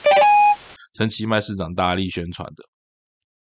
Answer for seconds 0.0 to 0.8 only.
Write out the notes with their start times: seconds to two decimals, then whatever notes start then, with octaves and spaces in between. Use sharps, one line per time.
0.06 D5
0.11 G5
0.16 D5
0.21 G#5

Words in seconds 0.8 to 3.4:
陈其迈市长大力宣传的，